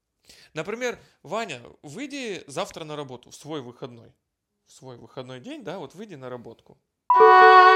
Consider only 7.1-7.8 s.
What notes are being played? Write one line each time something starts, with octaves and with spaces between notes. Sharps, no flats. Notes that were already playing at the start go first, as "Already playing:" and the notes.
Already playing: B5
F#4 A4
A4